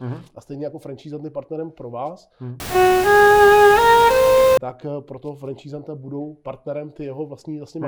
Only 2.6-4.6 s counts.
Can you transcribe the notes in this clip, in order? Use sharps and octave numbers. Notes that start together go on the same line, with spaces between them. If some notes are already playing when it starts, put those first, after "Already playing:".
F#4
G#4
A#4
C5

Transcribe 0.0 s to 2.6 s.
Uh-huh. A stejně jako franchízant partnerem pro vás, uh-huh.